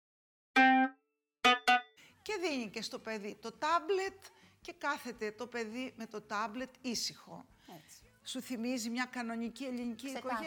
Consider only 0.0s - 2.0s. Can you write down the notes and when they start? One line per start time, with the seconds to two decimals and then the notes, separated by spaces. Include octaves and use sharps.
0.56 C4
1.45 B3
1.68 B3